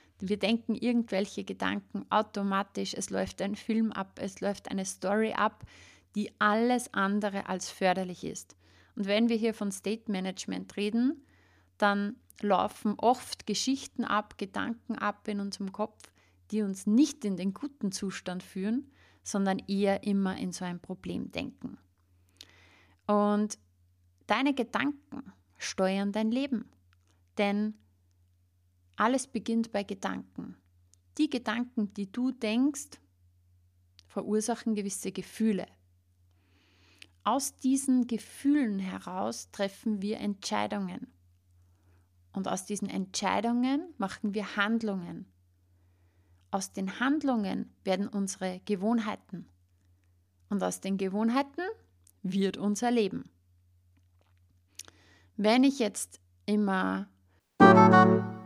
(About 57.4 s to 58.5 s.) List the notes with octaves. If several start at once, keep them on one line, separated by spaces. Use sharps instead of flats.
A2 F#3 A3 G4
A4
F#4